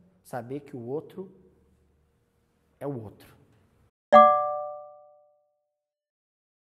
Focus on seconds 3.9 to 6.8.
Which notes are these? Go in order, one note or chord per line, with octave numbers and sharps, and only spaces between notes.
D5 F#5 D6